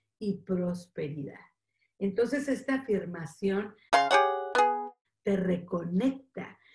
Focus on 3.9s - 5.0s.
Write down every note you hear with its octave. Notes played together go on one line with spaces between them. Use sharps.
C#3 F5 C6
G4 G#4 C#5 F#5
B3 G#4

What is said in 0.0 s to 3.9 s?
y prosperidad. Entonces esta afirmación